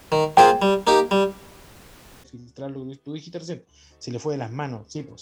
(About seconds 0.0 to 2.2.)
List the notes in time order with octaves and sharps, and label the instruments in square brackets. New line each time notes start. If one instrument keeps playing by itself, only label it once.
[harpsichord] D#3
[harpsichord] A#3 F4 G#4 C5 [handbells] G5
[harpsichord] G3
A#3 D#4 G4
G3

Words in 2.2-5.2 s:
filtrar lo que tú dijiste recién, se le fue de las manos, sí, pues